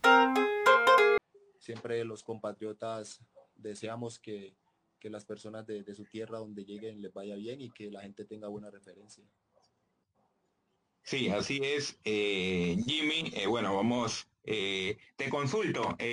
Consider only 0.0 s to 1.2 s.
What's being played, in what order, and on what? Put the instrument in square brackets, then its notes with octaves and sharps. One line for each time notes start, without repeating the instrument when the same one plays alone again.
[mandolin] C4 A#4
G#4
A#3 C5
C5
G#4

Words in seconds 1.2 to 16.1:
siempre los compatriotas deseamos que, que las personas de, su tierra donde lleguen les vaya bien y que la gente tenga buena referencia. Sí, así es, eh, Jimmy. Eh, bueno, vamos, eh, te consulto.